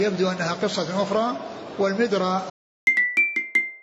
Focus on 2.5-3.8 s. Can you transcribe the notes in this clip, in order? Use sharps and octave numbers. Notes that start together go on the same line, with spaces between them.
C7
B6
D7
C7
C7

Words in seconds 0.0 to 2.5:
يبدو أنها قصة أخرى والمدرى